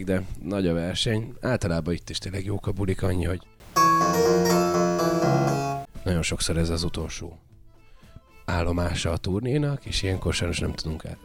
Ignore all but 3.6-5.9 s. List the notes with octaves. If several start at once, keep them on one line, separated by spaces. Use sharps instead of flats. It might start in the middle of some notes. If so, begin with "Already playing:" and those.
E3 C#5
F2
A#4
F2
A#4
F2 A4
F2
E3
C#2
C#3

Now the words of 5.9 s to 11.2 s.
nagyon sokszor ez az utolsó állomása a turnénak, és ilyenkor sajnos nem tudunk